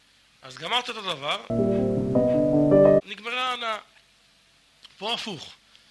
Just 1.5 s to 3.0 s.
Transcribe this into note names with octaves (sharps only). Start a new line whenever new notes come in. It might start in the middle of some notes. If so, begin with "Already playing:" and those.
Already playing: A#2 E5
G3
C4
C3
B3 D#5
D3
D3
G3 D5
D#5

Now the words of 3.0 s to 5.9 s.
נגמרה ההנאה. פה הפוך.